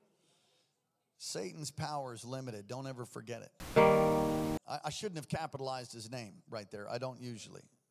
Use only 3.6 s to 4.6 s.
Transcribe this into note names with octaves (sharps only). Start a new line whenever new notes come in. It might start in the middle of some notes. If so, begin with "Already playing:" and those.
D#3 G3 A#3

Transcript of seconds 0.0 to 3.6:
Satan's power is limited. Don't ever forget it.